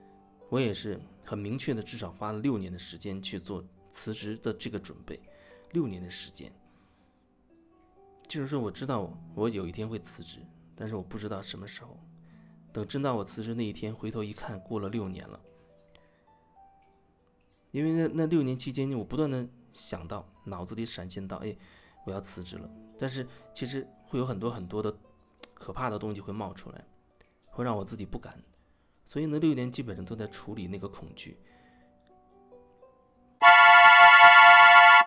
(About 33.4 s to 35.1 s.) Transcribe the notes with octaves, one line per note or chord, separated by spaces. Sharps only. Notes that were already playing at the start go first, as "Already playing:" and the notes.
F5 A5 B5 C#6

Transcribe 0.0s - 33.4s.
我也是很明确的，至少花了六年的时间去做辞职的这个准备。六年的时间。就是说，我知道我有一天会辞职，但是我不知道什么时候。等真到我辞职那一天，回头一看，过了六年了。因为那那六年期间，我不断的想到，脑子里闪现到，哎，我要辞职了。但是其实会有很多很多的可怕的东西会冒出来，会让我自己不敢。所以那六年基本上都在处理那个恐惧。